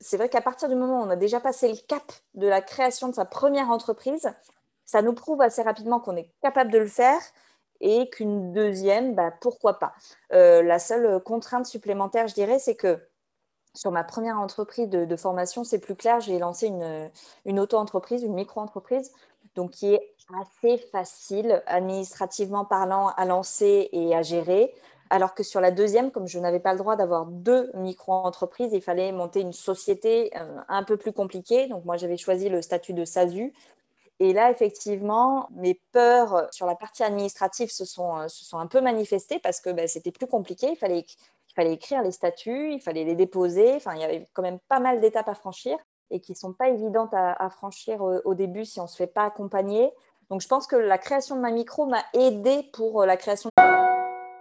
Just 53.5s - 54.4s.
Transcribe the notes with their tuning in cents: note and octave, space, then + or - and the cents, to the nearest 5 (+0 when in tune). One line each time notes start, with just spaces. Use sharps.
F#5 -10